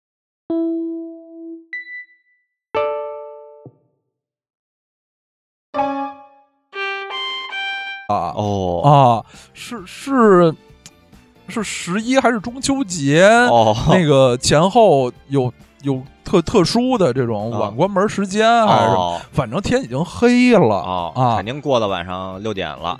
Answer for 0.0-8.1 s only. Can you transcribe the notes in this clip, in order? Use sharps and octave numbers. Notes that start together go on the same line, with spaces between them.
E4
B6
A4 D5
C#4 D5 G#5
G4
C6
G5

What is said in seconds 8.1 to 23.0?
哦啊，是是是十一还是中秋节？哦，那个前后有有特特殊的这种啊晚关门时间，还是？哦反正天已经黑了哦，啊肯。定过了晚上六点了。